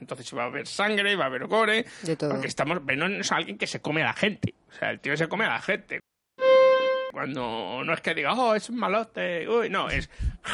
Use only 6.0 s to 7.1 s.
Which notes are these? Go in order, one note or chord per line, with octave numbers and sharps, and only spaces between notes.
C5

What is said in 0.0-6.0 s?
Entonces iba a haber sangre, iba a haber gore. De todo. Porque estamos. Venom es alguien que se come a la gente. O sea, el tío se come a la gente.